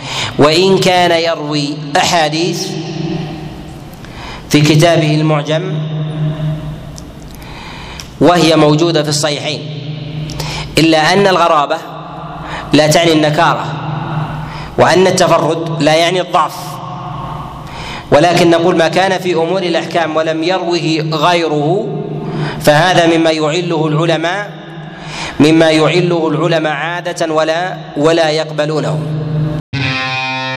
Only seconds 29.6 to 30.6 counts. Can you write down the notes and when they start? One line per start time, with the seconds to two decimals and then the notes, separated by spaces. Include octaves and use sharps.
29.74 C#3
29.79 C3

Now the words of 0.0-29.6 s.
وإن كان يروي أحاديث في كتابه المعجم وهي موجودة في الصحيحين إلا أن الغرابة لا تعني النكارة وأن التفرد لا يعني الضعف. ولكن نقول ما كان في أمور الأحكام ولم يروه غيره فهذا مما يعله العلماء مما يعله العلماء عادة ولا ولا يقبلونه.